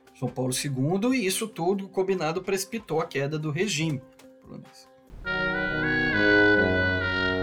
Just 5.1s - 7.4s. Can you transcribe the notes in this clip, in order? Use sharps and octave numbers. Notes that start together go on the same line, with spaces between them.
D#3 F#3 A#4
B4
B2 D#3
C#5
G#2 B4
F#2 B4
F#2 A#4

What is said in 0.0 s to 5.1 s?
João Paulo II, e isso tudo combinado precipitou a queda do regime.